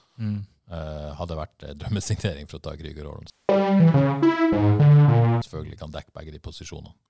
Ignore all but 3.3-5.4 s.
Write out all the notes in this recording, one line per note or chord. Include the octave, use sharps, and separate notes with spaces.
G3
E3
C#3
E4
G#2
D3
A#2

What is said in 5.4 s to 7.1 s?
Selvfølgelig kan dekke begge de posisjonene.